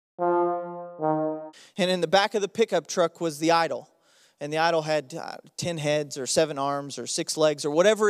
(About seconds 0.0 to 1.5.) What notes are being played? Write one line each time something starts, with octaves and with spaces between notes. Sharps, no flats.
F3
D#3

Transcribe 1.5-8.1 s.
And in the back of the pickup truck was the idol. And the idol had uh, 10 heads or seven arms or six legs or whatever